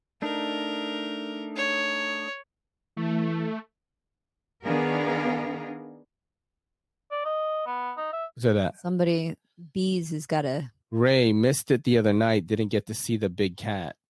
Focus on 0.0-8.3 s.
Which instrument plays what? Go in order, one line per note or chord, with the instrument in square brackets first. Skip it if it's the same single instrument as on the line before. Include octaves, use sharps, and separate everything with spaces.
[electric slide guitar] A3 D4 D#4 [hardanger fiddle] A#4
[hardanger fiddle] C#5
[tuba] E3 [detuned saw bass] A3
[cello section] D#3 B3 D4 G#4 A#4 F5
[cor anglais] D5
D#5
B3
D#4
E5